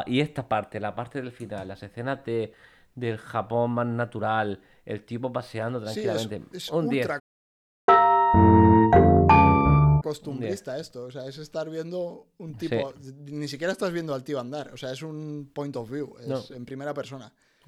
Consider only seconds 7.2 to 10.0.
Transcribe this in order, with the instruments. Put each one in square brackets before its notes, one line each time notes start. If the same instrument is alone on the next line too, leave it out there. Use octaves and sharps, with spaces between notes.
[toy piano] G4 F5 E6 [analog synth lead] A#5
[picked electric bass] F#2 [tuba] A2
[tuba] G1 [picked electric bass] F2 D3 [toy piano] G4 F5
[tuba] C#2 [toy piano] A5 [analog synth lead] D6
[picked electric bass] D2 D3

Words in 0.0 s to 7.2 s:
Y esta parte, la parte del final, las escenas de, del Japón más natural, el tipo paseando Sí, es, tranquilamente. es un 10, ultra un 10.